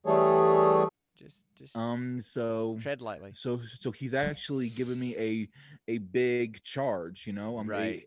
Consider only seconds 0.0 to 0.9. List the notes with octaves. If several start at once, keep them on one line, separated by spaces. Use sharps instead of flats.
E3 G3 A3 G#4 A4 C#5